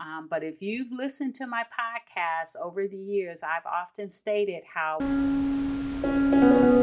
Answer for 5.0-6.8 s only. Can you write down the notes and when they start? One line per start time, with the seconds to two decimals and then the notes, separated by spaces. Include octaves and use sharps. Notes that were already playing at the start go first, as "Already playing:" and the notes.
Already playing: C#4
6.04 C#4
6.33 C#4
6.42 B3
6.51 C#4
6.62 B3